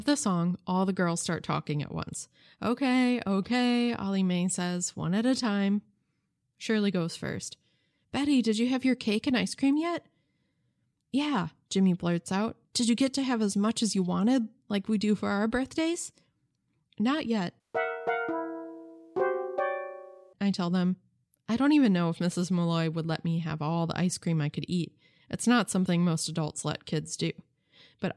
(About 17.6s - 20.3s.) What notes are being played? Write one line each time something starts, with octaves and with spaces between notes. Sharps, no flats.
A#4 E5 F#5
A#4 F5 F#5
E4
F#4 G4 C5
C#5 D5 G5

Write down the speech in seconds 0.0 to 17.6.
the song, all the girls start talking at once. Okay, okay, Ollie Mae says, one at a time. Shirley goes first. Betty, did you have your cake and ice cream yet? Yeah, Jimmy blurts out. Did you get to have as much as you wanted, like we do for our birthdays? Not yet,